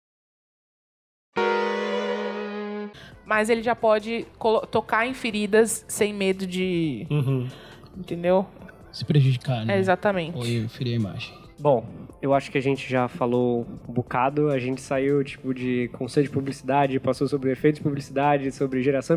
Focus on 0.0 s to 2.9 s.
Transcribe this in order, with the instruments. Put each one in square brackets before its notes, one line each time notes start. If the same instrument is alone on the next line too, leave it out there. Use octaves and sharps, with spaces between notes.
[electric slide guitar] G#3 [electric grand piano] F#4 A#4 [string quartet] B4 D5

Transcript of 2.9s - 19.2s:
Mas ele já pode tocar em feridas sem medo de. Entendeu? Se prejudicar, né? É, exatamente. Ou ferir a imagem. Bom, eu acho que a gente já falou um bocado. A gente saiu tipo de conceito de publicidade, passou sobre efeitos de publicidade, sobre geração